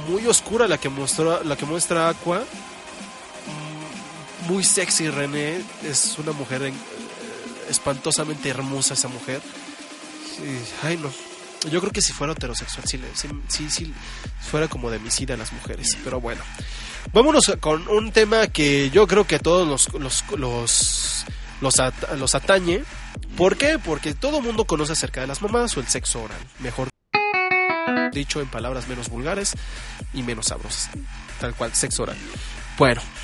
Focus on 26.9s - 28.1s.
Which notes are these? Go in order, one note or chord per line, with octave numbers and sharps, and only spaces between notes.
G#4
F#4
F#4
E4
B3
E4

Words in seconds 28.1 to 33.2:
dicho, en palabras menos vulgares y menos sabrosas. Tal cual, sexo oral. Bueno,